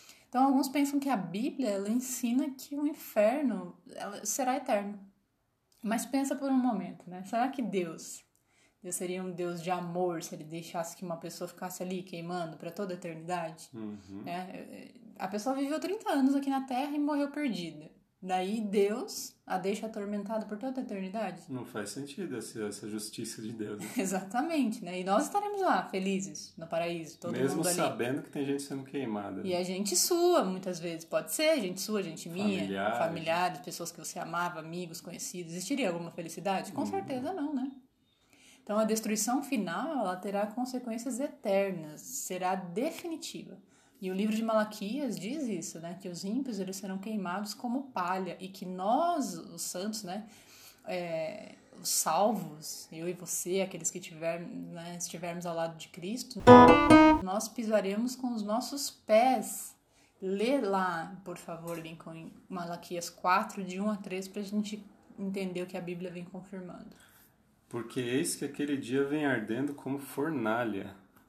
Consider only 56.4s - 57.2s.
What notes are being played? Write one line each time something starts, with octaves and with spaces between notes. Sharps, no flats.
G#2 E3 G#3 B3
D4
D#4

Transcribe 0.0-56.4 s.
Então alguns pensam que a Bíblia ela ensina que o inferno será eterno. Mas pensa por um momento, né? Será que Deus, Deus seria um Deus de amor se ele deixasse que uma pessoa ficasse ali queimando para toda a eternidade? Uhum. É, a pessoa viveu 30 anos aqui na Terra e morreu perdida. Daí Deus a deixa atormentada por toda a eternidade. Não faz sentido essa, essa justiça de Deus. Né? Exatamente, né? E nós estaremos lá, felizes, no paraíso, todo Mesmo mundo ali. sabendo que tem gente sendo queimada. E a gente sua, muitas vezes. Pode ser, gente sua, gente minha, Familiares. familiares, pessoas que você amava, amigos, conhecidos. Existiria alguma felicidade? Com certeza não, né? Então a destruição final ela terá consequências eternas, será definitiva. E o livro de Malaquias diz isso, né? Que os ímpios eles serão queimados como palha e que nós, os santos, né? É, os salvos, eu e você, aqueles que tiver, né, estivermos ao lado de Cristo,